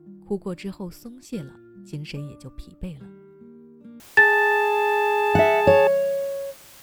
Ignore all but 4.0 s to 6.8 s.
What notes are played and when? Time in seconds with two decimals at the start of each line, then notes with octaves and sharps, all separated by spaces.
4.17 G#4 A5 A6
5.35 E5 F#5
5.67 C#5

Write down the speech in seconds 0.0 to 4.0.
哭过之后松懈了，精神也就疲惫了。